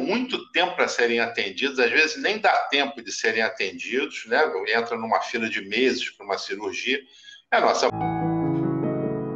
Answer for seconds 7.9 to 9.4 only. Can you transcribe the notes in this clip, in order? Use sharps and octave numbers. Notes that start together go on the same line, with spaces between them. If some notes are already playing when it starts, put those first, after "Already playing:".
Already playing: A1 A2 G#5
E3 F#5
E3
C#3
F#3
A3 D#5
A3